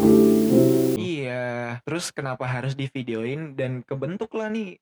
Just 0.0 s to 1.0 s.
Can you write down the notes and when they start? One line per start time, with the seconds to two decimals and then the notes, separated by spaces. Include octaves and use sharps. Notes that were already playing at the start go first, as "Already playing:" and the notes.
Already playing: F#2 D3 A3 E4 G4
0.48 C3 F#3 C4 E4